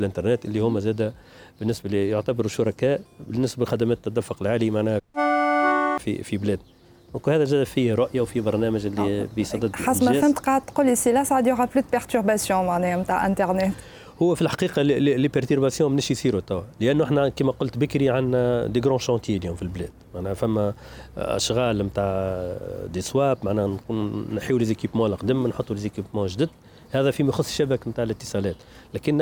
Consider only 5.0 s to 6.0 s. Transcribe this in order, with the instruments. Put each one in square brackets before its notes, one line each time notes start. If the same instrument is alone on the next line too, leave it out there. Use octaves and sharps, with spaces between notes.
[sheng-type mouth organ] D4 F#5
F#4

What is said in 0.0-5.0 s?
الإنترنت اللي هم زاد بالنسبة يعتبروا شركاء بالنسبة لخدمات التدفق العالي معناها